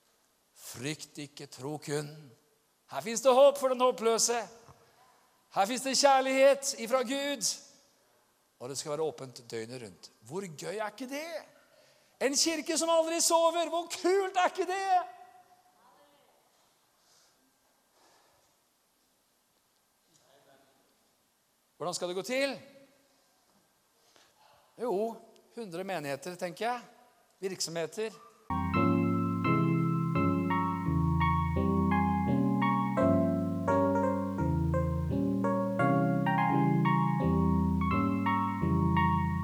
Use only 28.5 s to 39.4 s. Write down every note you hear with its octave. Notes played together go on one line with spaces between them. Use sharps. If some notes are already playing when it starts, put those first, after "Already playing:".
Already playing: F2 E3 G3 C4 G5 A#5 C6 C#6
G#2 F3 A#3 C#4 C6 E6
C3 E3 G#3 C6 E6
G2 F3 G#3 C#4 C6 E6
A#5 C#6
E2 C#3 E3
A#5 C#6
F2 E3 G3 C4
G#5 C6
C3 G3 A#3 C#4
A#5 C#6
G2 F3 A#3 C#4 C5 E5
G2 G3 C#4 A#4 C#5
A#4
C5
E2 C#3 E3 A#4
C5
A#2 G3 C#4
A#4 C#5
C3 E3 G3 C#4 C#5 F5
G5 A#5
G#5 C6
C#3 E3 G3
A#5 C#6
E2 E3 G3 C4
C#6
G#2 G3 A#3 C#4 C6 E6
A#5 C#6
F2 C#3 E3 G3
A#5 C#6